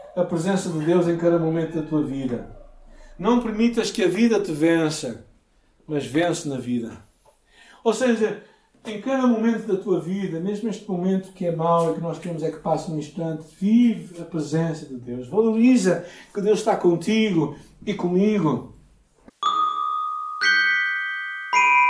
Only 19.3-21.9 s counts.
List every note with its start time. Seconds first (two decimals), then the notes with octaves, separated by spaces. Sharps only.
19.43 D6 D#6
20.41 F#6 G6 B6 C#7 G7
21.53 B5 C7 D7 D#7